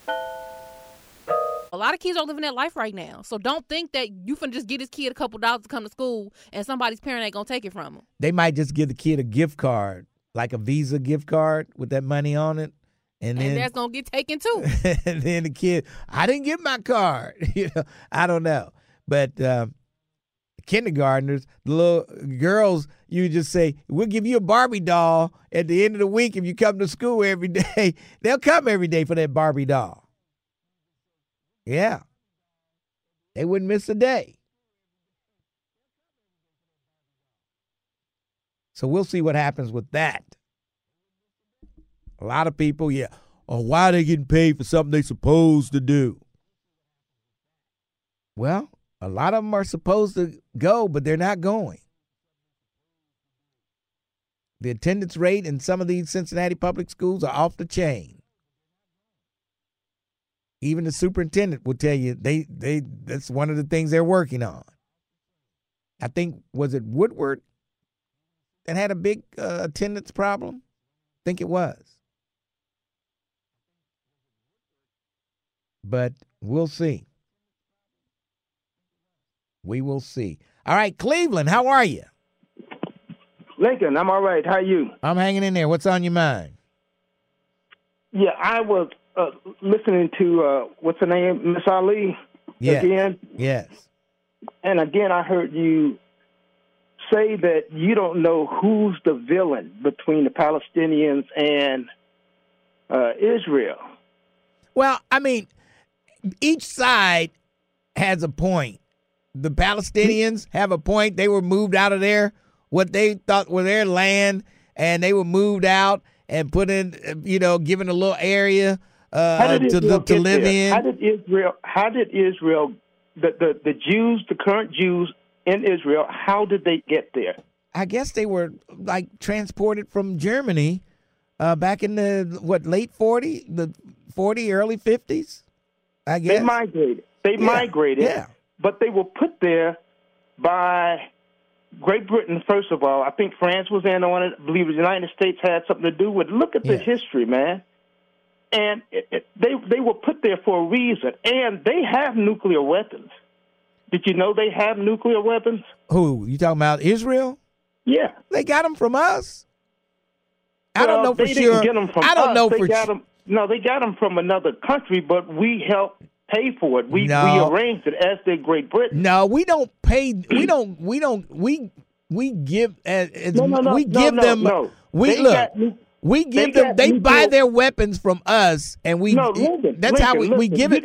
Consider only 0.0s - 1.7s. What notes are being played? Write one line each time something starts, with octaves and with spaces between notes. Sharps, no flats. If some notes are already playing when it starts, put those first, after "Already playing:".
C5 E5 A5 F#6 G7
A#4 B4 D5 D#5 F5 D#6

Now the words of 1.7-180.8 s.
A lot of kids are living that life right now, so don't think that you can just get this kid a couple dollars to come to school and somebody's parent ain't gonna take it from him. they might just give the kid a gift card like a Visa gift card with that money on it, and then and that's gonna get taken too. and then the kid, I didn't get my card. you know, I don't know, but um, kindergartners, the little girls, you just say, "We'll give you a Barbie doll at the end of the week if you come to school every day." They'll come every day for that Barbie doll. Yeah, they wouldn't miss a day. So we'll see what happens with that. A lot of people, yeah. Oh, why are they getting paid for something they're supposed to do? Well, a lot of them are supposed to go, but they're not going. The attendance rate in some of these Cincinnati public schools are off the chain. Even the superintendent will tell you they they that's one of the things they're working on. I think was it Woodward that had a big uh, attendance problem? I think it was. But we'll see. We will see. All right, Cleveland, how are you? Lincoln, I'm all right. How are you? I'm hanging in there. What's on your mind? Yeah, I was uh, listening to uh, what's her name, Miss Ali, Yes. again, Yes. and again I heard you say that you don't know who's the villain between the Palestinians and uh, Israel. Well, I mean, each side has a point. The Palestinians have a point. They were moved out of there, what they thought were their land, and they were moved out and put in, you know, given a little area uh, to, Israel to live in. How did Israel? How did Israel? The, the the Jews, the current Jews in Israel, how did they get there? I guess they were like transported from Germany uh, back in the what late forty, the forty early fifties. I guess They migrated. They Yeah, migrated. yeah. But they were put there by Great Britain, first of all. I think France was in on it. I believe the United States had something to do with it. Look at the Yeah. history, man. And it, it, they they were put there for a reason. And they have nuclear weapons. Did you know they have nuclear weapons? Who you talking about? Israel? Yeah. They got them from us. I don't know for sure. Didn't get 'em from I don't us. know they for got su- 'em- No, they got them from another country, but we helped pay for it. We No. we arranged it as did Great Britain. No, we don't pay. We don't. We don't. We we give as, as No, no, no, we give them. We They look. got we they give them. got They buy their weapons from us, and we. No, Lincoln, that's how we, Lincoln, we give it.